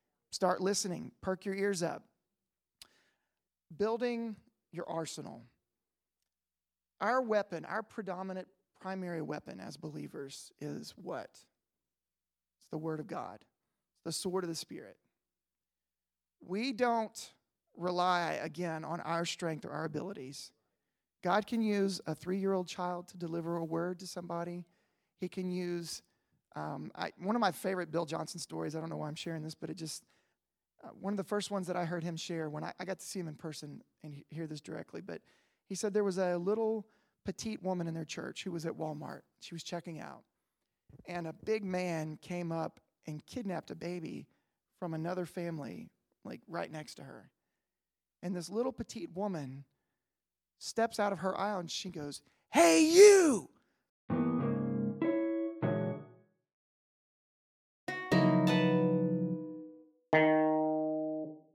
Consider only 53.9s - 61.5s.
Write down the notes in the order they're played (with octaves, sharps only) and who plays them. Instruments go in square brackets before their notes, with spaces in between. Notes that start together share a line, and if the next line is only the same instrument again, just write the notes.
[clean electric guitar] G2 E3 A#3 B3
G#2 C#3 G3 G#3 A#3
E4 C#5
A#2 D3 E3 G#3 F#4 C#5
[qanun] F#4
[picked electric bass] C#3 F3 F#3 [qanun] A#3 D#4 E4
[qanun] B4 F#5 A5
[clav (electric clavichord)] D#3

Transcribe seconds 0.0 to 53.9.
Start listening, perk your ears up. Building your arsenal. Our weapon, our predominant primary weapon as believers is what? It's the Word of God, it's the sword of the Spirit. We don't rely, again, on our strength or our abilities. God can use a three year old child to deliver a word to somebody. He can use um, I, one of my favorite Bill Johnson stories. I don't know why I'm sharing this, but it just, uh, one of the first ones that I heard him share when I, I got to see him in person and hear this directly. But he said there was a little petite woman in their church who was at Walmart. She was checking out. And a big man came up and kidnapped a baby from another family, like right next to her. And this little petite woman steps out of her aisle and she goes, Hey, you,